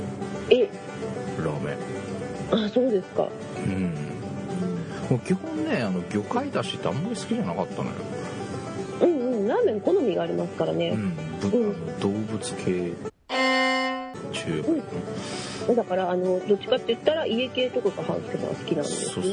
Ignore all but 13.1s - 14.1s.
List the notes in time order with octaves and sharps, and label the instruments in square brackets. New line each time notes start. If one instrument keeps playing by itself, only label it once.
[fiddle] C4 F#5